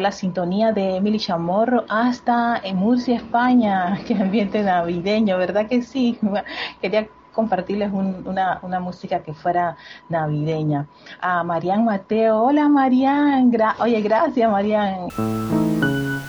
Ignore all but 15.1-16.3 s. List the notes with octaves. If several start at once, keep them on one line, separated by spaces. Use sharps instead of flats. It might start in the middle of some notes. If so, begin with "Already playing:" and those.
Already playing: E6
A2
E3 A3 D#4
C#3 F#6